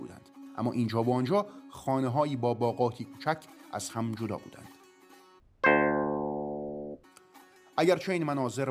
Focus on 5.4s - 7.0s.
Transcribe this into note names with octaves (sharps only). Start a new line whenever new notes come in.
D2 C5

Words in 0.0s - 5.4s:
بودند اما اینجا و آنجا خانه هایی با باغاتی کوچک از هم جدا بودند.